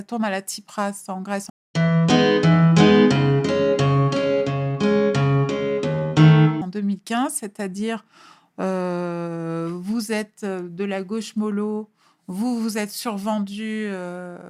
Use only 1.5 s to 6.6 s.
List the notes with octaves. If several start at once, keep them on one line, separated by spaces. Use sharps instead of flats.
E3
G#3 B3 D#4
E3
G#3 B3 D#4
C#3
G#3 C#4
C#3
G#3 C#4
C#3
G#3 C#4
C#3
G#3 C#4
D#2
D#3 A3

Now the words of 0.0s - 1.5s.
tourne à la Tsipras en Grèce